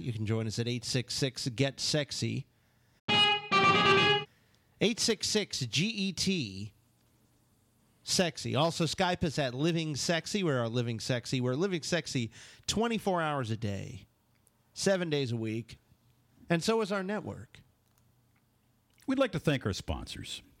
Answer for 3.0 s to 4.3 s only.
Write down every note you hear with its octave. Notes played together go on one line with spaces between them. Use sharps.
G#4
G4
G4
G#4
G4
G#4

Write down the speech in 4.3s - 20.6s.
866 GET Sexy. Also, Skype us at Living Sexy. We're our Living Sexy. We're Living Sexy 24 hours a day, seven days a week. And so is our network. We'd like to thank our sponsors.